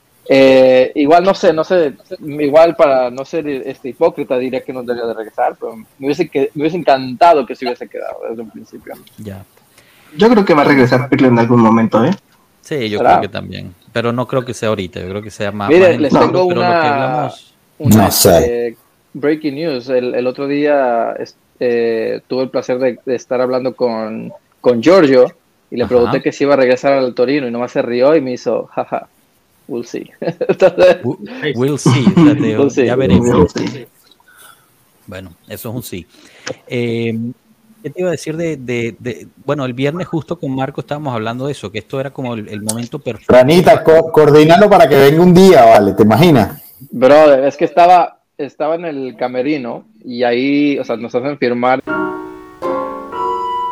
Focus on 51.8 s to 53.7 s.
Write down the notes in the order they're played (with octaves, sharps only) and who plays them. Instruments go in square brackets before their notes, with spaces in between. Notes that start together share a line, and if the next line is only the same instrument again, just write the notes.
[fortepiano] D#4 F6 [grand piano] F#4 A4
[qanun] G3 A3 F4 [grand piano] C#4 A4 [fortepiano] C5 C6
[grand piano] F#4 A#4 E6 [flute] B5